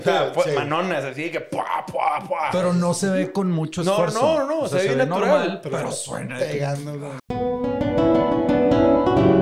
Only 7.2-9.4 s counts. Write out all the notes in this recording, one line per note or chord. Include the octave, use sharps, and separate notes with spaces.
B3
C#4
B3 D4
C#4 E4
B3 D4
C#4
B3 D4
C#4 E4
F#4
E2 C#3 F#3 E4 G4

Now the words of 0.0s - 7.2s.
está, fue- sí. manonas, así de que ¡pua, pua, pua! Pero no se ve con mucho No, esfuerzo. no, no, O sea, se ve bien natural, pero, pero- suena. Pegando.